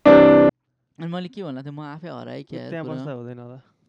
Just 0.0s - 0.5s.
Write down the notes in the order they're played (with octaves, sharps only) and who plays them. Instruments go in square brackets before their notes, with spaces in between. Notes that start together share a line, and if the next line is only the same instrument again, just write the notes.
[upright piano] C3 E3 G3 C4 G4 [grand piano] D4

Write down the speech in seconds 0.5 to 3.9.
अनि मैले के भन्नु थिएँ म आफै हराएँ क्या त्यहाँ। बस्दा हुँदैन होला।